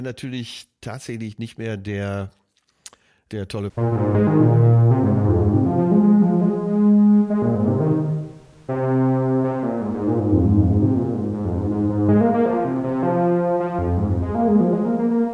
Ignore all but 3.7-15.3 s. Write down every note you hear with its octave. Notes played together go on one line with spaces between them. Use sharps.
A#2
A#2
G#2
G#3
D#3
A#2
C3
G#2
G#2
F2
G#2
C3
F3
F3
G#3
G#3
F3
G#3
G#3
A#2
G#2
C3
D#3
C3
C3
A#2
G#2
G#2
A#2
G#2
F2
G#2
F2
G#2
C3
A#2
G#2
G#2
F2
G#2
G#2
G#2
G#3
A#3
A#3
F3
C3
C3
F3
F3
F2
G#2
F2
G#3
A#3
G#3
F3
G#3
A#3
A#3
A#3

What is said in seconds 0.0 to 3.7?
natürlich tatsächlich nicht mehr der, der tolle